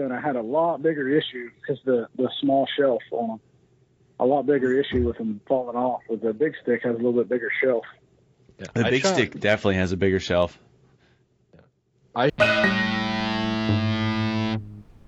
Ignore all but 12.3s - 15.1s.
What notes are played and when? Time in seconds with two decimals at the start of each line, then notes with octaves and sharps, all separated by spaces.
12.40 A2 D#5 F#6 D#7
12.64 G3 A#6
13.69 G#2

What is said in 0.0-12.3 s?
and I had a lot bigger issue because the the small shelf on them. A lot bigger issue with them falling off. With the big stick has a little bit bigger shelf. season? The I big shot- stick definitely has a bigger shelf. I